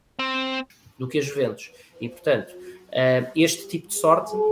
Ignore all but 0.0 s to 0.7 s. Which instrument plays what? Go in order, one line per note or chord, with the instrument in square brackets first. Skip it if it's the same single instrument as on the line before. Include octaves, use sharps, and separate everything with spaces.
[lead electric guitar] C4